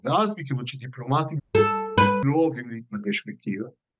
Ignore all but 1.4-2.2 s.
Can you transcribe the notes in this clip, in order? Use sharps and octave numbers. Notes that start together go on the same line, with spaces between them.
A4
B4